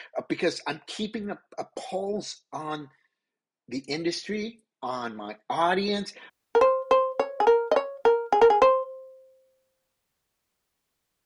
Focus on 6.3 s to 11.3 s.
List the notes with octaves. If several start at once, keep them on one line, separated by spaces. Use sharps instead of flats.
A#4
C5
C5
C#5
G#4
A#4
D#5
C#5
A#4
G#4
A#4
G#4
C5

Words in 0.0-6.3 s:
uh, because i'm keeping a, a pulse on the industry, on my audience,